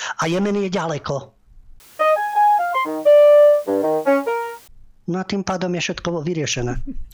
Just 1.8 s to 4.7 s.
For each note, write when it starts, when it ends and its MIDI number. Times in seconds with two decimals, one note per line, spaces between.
2.00 2.12 75
2.16 2.34 80
2.36 2.56 80
2.59 2.73 77
2.74 2.85 84
2.85 2.99 51
3.06 3.56 74
3.67 3.81 43
3.83 3.98 51
4.06 4.19 61
4.27 4.51 70